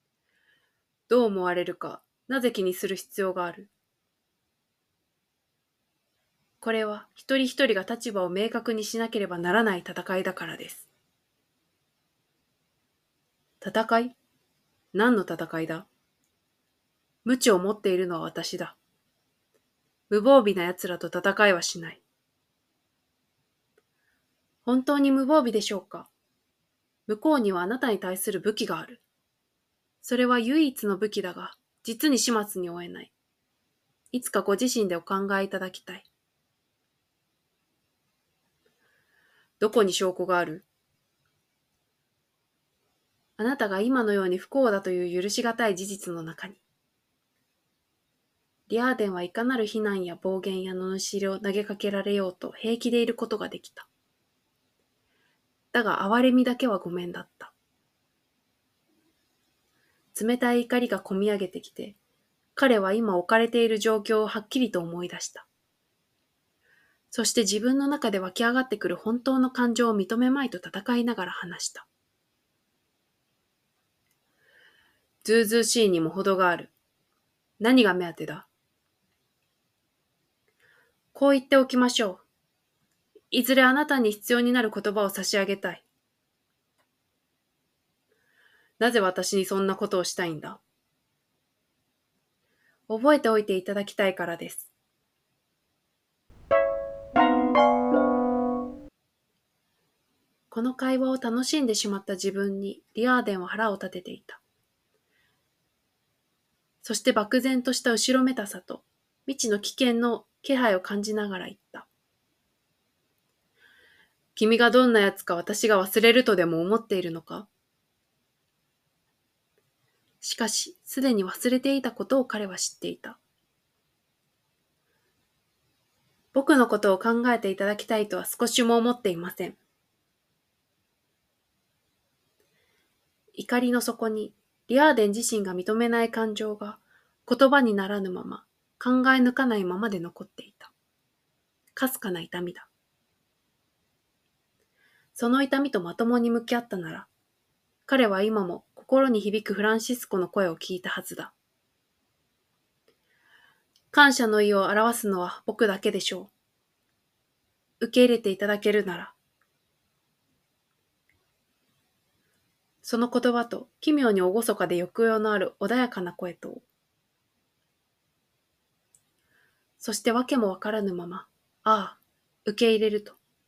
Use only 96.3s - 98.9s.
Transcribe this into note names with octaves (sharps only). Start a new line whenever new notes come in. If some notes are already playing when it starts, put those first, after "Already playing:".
C#5 E5
B3 C4 D#4 F5 F#5 A#5 C6
D5 F5 G#5 C6 C#6
D4 C5 E5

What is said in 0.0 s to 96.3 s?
どう思われるか、なぜ気にする必要がある？これは一人一人が立場を明確にしなければならない戦いだからです。戦い？何の戦いだ？無知を持っているのは私だ。無防備な奴らと戦いはしない。本当に無防備でしょうか？向こうにはあなたに対する武器がある。それは唯一の武器だが、実に始末に負えない。いつかご自身でお考えいただきたい。どこに証拠がある？あなたが今のように不幸だという許しがたい事実の中に。リアーデンはいかなる非難や暴言や罵りを投げかけられようと平気でいることができた。だが哀れみだけはごめんだった。冷たい怒りがこみ上げてきて、彼は今置かれている状況をはっきりと思い出した。そして自分の中で湧き上がってくる本当の感情を認めまいと戦いながら話した。ずうずうしいにも程がある。何が目当てだ？こう言っておきましょう。いずれあなたに必要になる言葉を差し上げたい。なぜ私にそんなことをしたいんだ？覚えておいていただきたいからです。